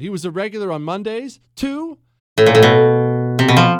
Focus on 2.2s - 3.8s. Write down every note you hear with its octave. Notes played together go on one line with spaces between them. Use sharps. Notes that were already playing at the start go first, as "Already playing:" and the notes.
A2
A#2
A2
B2
C3
B2
F3